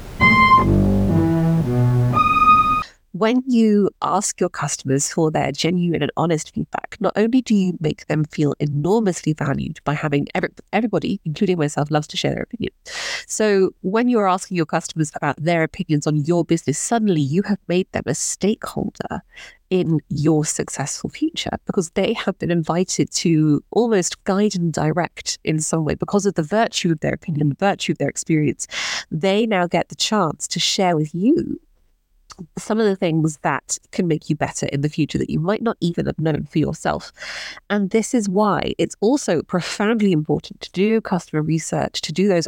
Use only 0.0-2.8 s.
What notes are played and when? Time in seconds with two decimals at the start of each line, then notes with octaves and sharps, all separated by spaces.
0.22 C6
0.65 G1
1.14 E3
1.64 B2
2.16 D#6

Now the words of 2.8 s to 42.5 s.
when you ask your customers for their genuine and honest feedback, not only do you make them feel enormously valued by having every, everybody, including myself, loves to share their opinion. So when you're asking your customers about their opinions on your business, suddenly you have made them a stakeholder in your successful future because they have been invited to almost guide and direct in some way because of the virtue of their opinion, the virtue of their experience. They now get the chance to share with you some of the things that can make you better in the future that you might not even have known for yourself. And this is why it's also profoundly important to do customer research, to do those